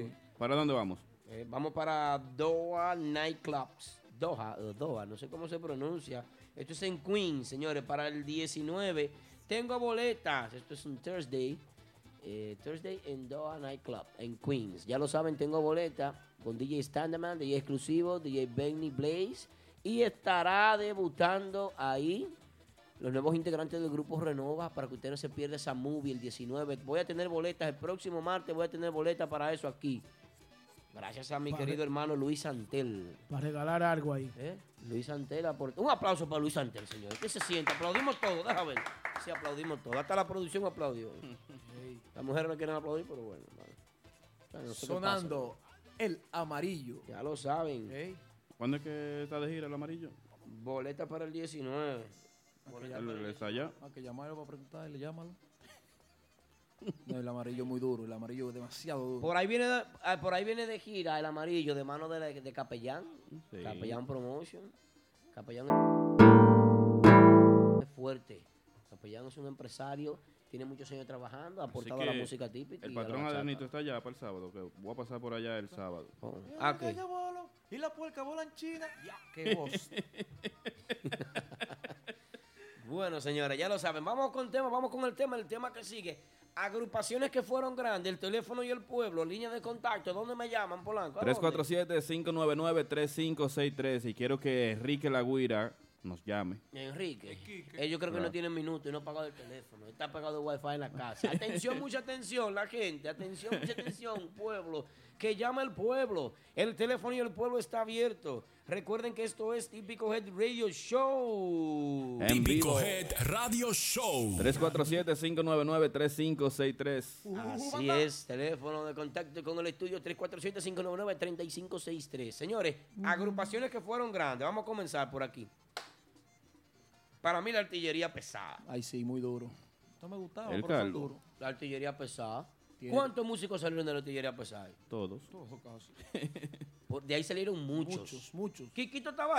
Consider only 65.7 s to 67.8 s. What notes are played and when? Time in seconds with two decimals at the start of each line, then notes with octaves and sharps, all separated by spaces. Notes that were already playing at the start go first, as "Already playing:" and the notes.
Already playing: E3 A3 D4 G4
66.19 A2 G3 A#3
67.04 A2 E3 G3